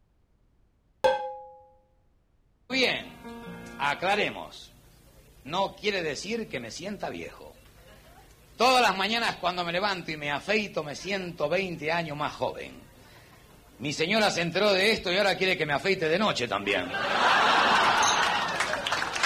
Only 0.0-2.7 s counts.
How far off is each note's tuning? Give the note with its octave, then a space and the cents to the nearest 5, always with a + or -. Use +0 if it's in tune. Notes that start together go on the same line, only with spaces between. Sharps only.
C5 -15 G#5 +0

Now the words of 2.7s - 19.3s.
bien. Aclaremos. No quiere decir que me sienta viejo. Todas las mañanas cuando me levanto y me afeito me siento 20 años más joven. Mi señora se enteró de esto y ahora quiere que me afeite de noche también.